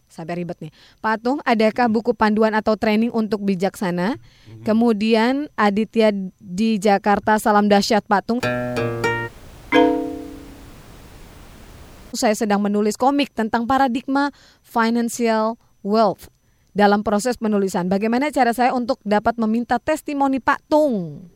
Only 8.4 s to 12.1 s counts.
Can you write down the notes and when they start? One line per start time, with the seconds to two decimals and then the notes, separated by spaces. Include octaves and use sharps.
8.43 B2
8.76 A#2
9.04 A#4
9.72 C#4 D#4 A4 B4 F5 A#5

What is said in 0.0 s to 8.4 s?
sampai ribet nih. Patung, adakah buku panduan atau training untuk bijaksana? Kemudian Aditya di Jakarta, salam dahsyat Patung.